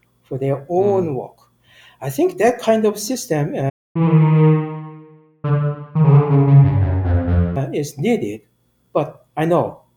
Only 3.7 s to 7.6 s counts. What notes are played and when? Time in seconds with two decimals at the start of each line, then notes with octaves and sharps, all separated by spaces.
3.95 E3
4.07 D#3
5.44 D3
5.95 D#3
6.04 C#3
6.12 D3
6.30 C#3
6.47 C#3
6.64 G2
6.81 F#2
7.04 F2
7.27 F2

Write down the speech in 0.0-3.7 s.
for their own mm. work. I think that kind of system